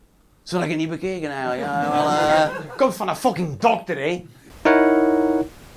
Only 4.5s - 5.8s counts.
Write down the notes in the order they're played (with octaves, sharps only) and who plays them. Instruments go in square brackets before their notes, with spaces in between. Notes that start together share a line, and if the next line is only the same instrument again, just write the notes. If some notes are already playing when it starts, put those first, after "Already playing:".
[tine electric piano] D#4 E4 A#4 C#5 F#5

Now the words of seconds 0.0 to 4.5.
heb ik het niet bekeken eigenlijk. Ja, wel, eh, komt van een fucking dokter, hè.